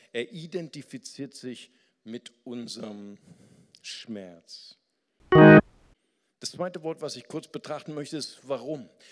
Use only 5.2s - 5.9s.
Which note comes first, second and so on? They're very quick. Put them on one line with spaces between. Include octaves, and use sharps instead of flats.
F#4 D#3 D#4 G#3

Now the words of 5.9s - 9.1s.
Das zweite Wort, was ich kurz betrachten möchte, ist warum.